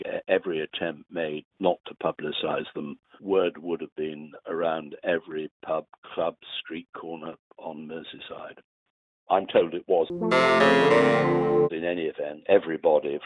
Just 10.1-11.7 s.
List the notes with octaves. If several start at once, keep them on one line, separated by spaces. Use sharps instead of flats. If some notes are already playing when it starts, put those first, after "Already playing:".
Already playing: F3
A3
C3
F3
C#3 C4
D3
A#2
C4
D3
C4